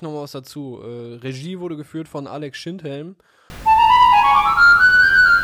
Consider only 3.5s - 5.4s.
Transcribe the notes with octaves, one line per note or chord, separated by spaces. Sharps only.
A5
A#5
B5
A#5
G#5
C#6
D6
E6
F6
F#6
G6
F#6
F6